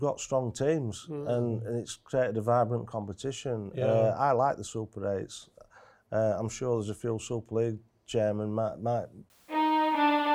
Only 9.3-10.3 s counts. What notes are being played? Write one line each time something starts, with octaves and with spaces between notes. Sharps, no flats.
D#4
D4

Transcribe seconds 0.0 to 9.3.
got strong teams mm. and, and it's created a vibrant competition. Yeah. Uh, I like the Super Eights. Uh, I'm sure there's a few Super League chairman might, might